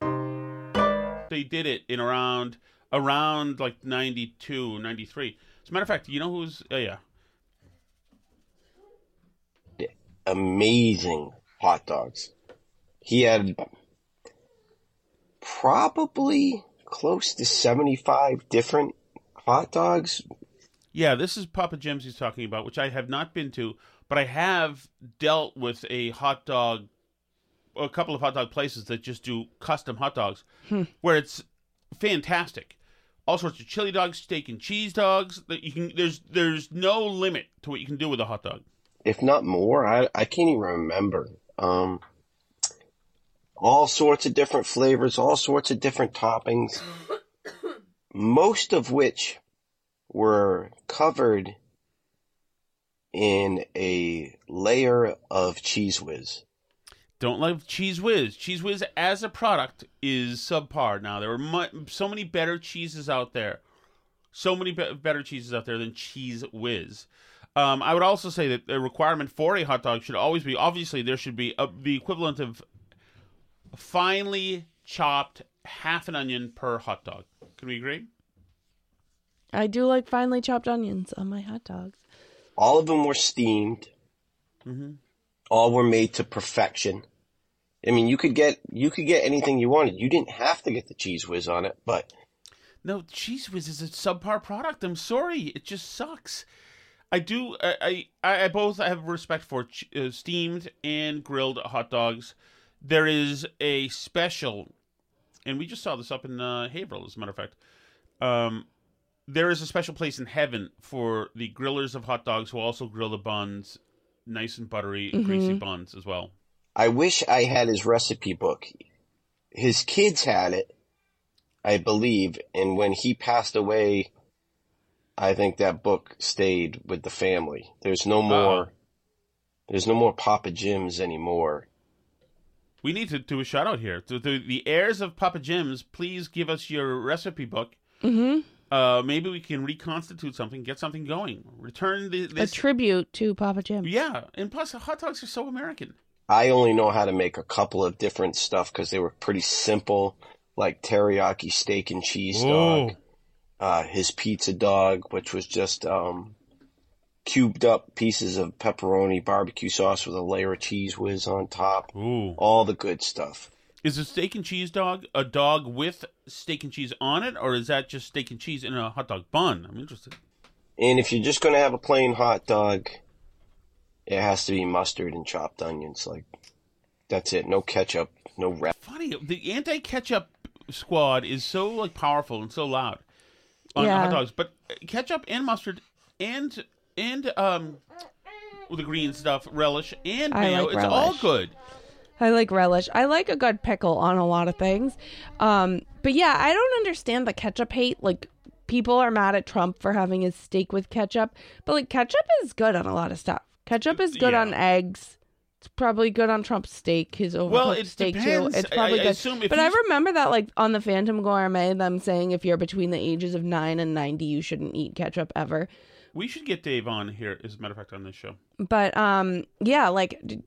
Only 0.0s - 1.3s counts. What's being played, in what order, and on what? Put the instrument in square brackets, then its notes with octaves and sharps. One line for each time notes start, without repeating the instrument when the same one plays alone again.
[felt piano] C3 D#4 C6
[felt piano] G#1 [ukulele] B4 D5